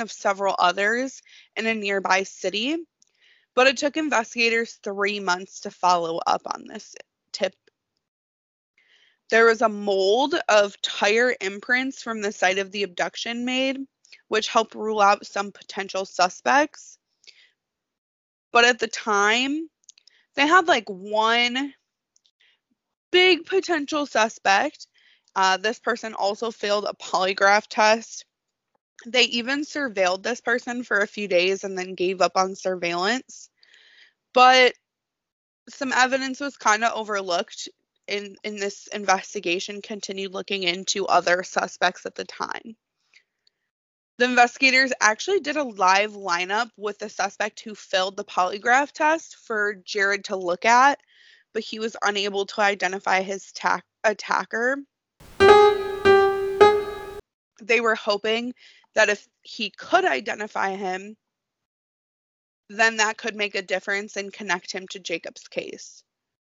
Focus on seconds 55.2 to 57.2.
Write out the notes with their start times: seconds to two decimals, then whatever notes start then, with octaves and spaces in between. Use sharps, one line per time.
55.40 G4
55.48 G#4
56.05 G4
56.61 G#4